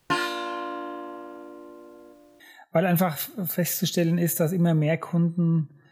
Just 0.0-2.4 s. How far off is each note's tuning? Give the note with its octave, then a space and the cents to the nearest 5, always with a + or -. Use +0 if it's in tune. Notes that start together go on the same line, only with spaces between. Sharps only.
A#3 +45 D4 +0 F4 +0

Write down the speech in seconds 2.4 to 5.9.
weil einfach festzustellen ist, dass immer mehr Kunden